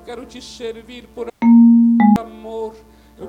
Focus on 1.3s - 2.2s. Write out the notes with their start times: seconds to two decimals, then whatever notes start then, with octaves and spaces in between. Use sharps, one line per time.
1.42 A#3
2.00 G#3